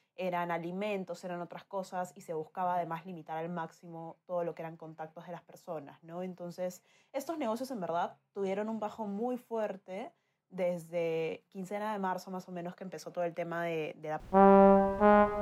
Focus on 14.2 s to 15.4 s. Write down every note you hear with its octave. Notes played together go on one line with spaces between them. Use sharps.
G3
G#3